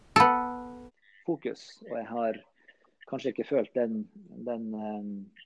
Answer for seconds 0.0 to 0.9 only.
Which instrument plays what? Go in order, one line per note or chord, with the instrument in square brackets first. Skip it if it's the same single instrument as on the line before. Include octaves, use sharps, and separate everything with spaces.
[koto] B3 A4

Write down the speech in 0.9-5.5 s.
fokus. Og jeg har kanskje ikke følt den, den